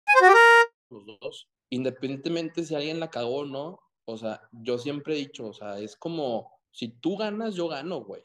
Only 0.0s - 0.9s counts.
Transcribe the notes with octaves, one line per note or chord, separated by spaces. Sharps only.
G#5
C5
F#4
G4
A#4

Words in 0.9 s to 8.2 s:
los dos. Independientemente si alguien la cagó o no, o sea, yo siempre he dicho, o sea, es como si tú ganas, yo gano, güey.